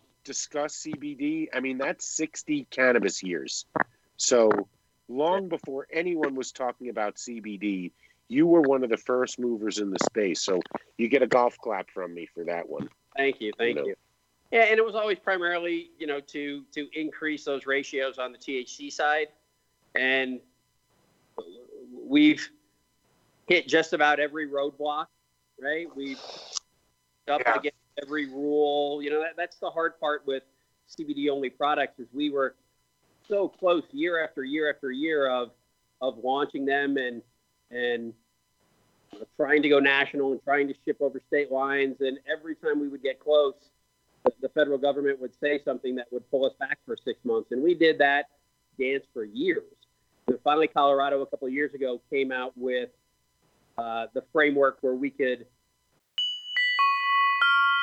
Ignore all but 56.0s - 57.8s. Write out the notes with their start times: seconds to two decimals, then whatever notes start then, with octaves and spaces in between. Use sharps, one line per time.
56.18 F#7
56.57 B6
56.79 C#6
57.42 F6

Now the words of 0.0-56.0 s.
discuss CBD. I mean, that's 60 cannabis years. So long before anyone was talking about CBD, you were one of the first movers in the space. So you get a golf clap from me for that one. Thank you, thank You know. you. Yeah, and it was always primarily, you know, to to increase those ratios on the THC side, and we've hit just about every roadblock, right? We've up Yeah. against every rule. You know, that, that's the hard part with CBD only products is we were so close year after year after year of of launching them and and trying to go national and trying to ship over state lines. And every time we would get close, the, the federal government would say something that would pull us back for six months. And we did that dance for years. And finally, Colorado a couple of years ago came out with uh, the framework where we could